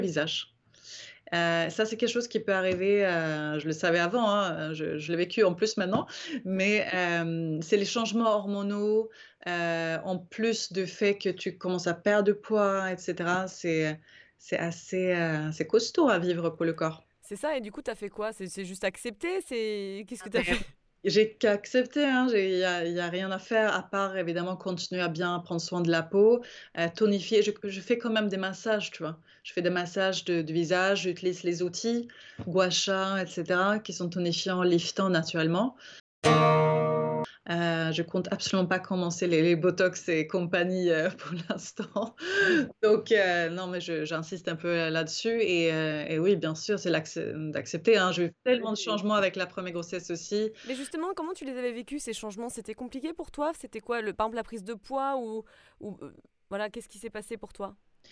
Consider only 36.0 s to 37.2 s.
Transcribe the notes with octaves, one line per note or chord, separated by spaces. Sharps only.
B2 D#3 A#3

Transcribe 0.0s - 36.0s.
visage. Euh, ça, c'est quelque chose qui peut arriver, euh, je le savais avant, hein, je, l'ai vécu en plus maintenant, mais euh, c'est les changements hormonaux, en plus du fait que tu commences à perdre du poids, etc. C'est, c'est assez c'est costaud à vivre pour le corps. C'est ça, et du coup, tu as fait quoi? C'est, juste accepter c'est... Qu'est-ce que tu as fait? J'ai qu'accepté, hein, il n'y a, a, rien à faire à part évidemment continuer à bien prendre soin de la peau, euh, tonifier. Je, je, fais quand même des massages, tu vois. Je fais des massages de, de visage, j'utilise les outils, gua etc., qui sont tonifiants, liftants naturellement.